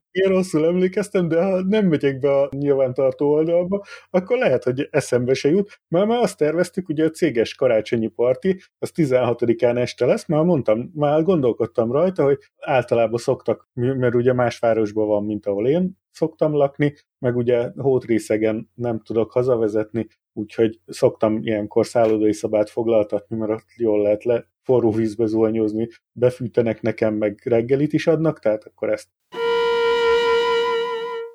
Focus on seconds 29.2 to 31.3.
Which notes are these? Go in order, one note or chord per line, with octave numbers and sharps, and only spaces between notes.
A#4 B5